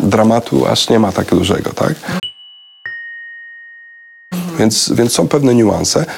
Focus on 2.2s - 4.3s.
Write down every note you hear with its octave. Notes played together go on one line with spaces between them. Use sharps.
F#7
A#6